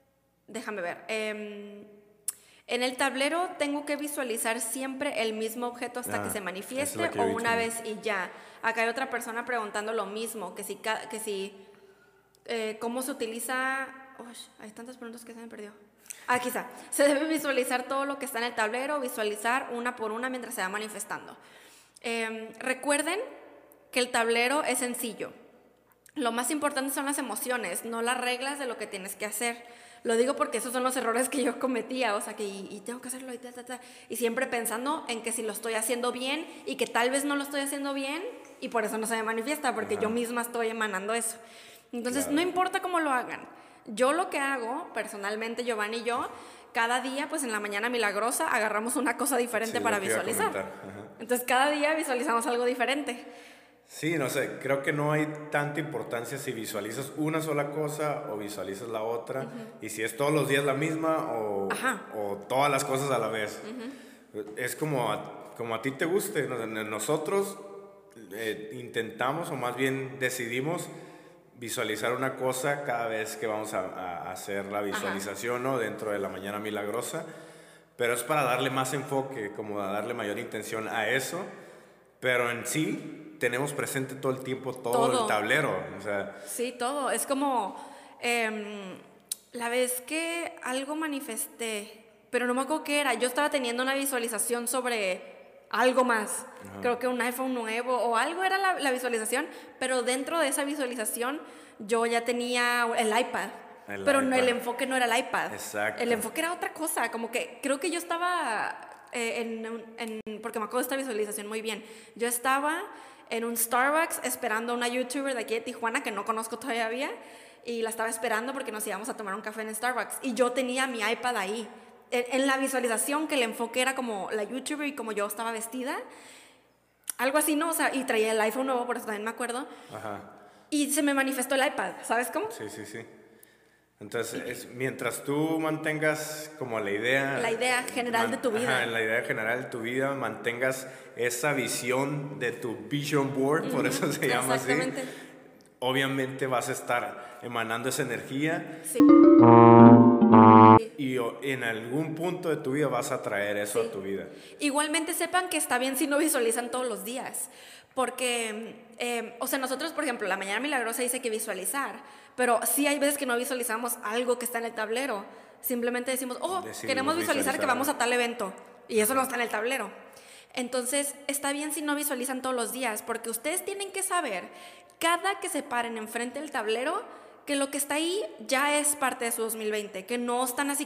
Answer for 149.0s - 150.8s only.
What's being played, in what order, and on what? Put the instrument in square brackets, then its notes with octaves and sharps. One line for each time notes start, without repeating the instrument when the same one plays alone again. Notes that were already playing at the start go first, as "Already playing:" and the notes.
Already playing: [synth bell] D4
E4
F4
[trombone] A#2 [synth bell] E4
[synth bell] A#3
B3
A3
[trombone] A2 [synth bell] A#3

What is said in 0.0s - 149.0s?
déjame ver. Em, en el tablero tengo que visualizar siempre el mismo objeto hasta Ah, que se es manifieste que o una vez y ya. Acá hay otra persona preguntando lo mismo, que si, que si eh, cómo se utiliza... Uy, hay tantas preguntas que se me perdió. Ah, quizá. Se debe visualizar todo lo que está en el tablero, visualizar una por una mientras se va manifestando. Eh, recuerden que el tablero es sencillo. Lo más importante son las emociones, no las reglas de lo que tienes que hacer. Lo digo porque esos son los errores que yo cometía, o sea, que y, tengo que hacerlo y ta, ta, ta. Y siempre pensando en que si lo estoy haciendo bien y que tal vez no lo estoy haciendo bien y por eso no se me manifiesta, porque yo misma estoy emanando eso. Entonces, no importa cómo lo hagan. Yo lo que hago, personalmente, Giovanni y yo, cada día, pues en la mañana milagrosa, agarramos una cosa diferente para visualizar. Entonces, cada día visualizamos algo diferente. Sí, no sé, creo que no hay tanta importancia si visualizas una sola cosa o visualizas la otra, y si es todos los días la misma o, o todas las cosas a la vez. Es como a, como a ti te guste. Nosotros eh, intentamos, o más bien decidimos, visualizar una cosa cada vez que vamos a, hacer la visualización ¿no? dentro de la mañana milagrosa, pero es para darle más enfoque, como darle mayor intención a eso, pero en sí tenemos presente todo el tiempo todo, el tablero. O sea, sí, todo. Es como em, la vez que algo manifesté, pero no me acuerdo qué era, yo estaba teniendo una visualización sobre algo más. Creo que un iPhone nuevo o algo era la, visualización, pero dentro de esa visualización yo ya tenía el iPad. pero No, el enfoque no era el iPad. Exacto. El enfoque era otra cosa. Como que creo que yo estaba eh, en, porque me acuerdo de esta visualización muy bien. Yo estaba en un Starbucks esperando a una youtuber de aquí de Tijuana que no conozco todavía y la estaba esperando porque nos íbamos a tomar un café en Starbucks y yo tenía mi iPad ahí en, la visualización que el enfoque era como la youtuber y como yo estaba vestida. Algo así, ¿no? O sea, y traía el iPhone nuevo, por eso también me acuerdo. Ajá. Y se me manifestó el iPad, ¿sabes cómo? Sí, sí, sí. Entonces, es, mientras tú mantengas como la idea... La idea general de tu vida. Ajá, la idea general de tu vida, mantengas esa visión de tu vision board, por eso se llama así obviamente vas a estar emanando esa energía